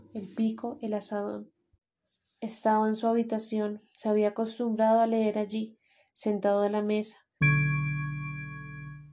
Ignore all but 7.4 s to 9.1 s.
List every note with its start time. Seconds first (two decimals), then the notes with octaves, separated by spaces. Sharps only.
7.41 B1 D3 C#6 G#6 D7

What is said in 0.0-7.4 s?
el pico, el asadón. Estaba en su habitación, se había acostumbrado a leer allí, sentado a la mesa.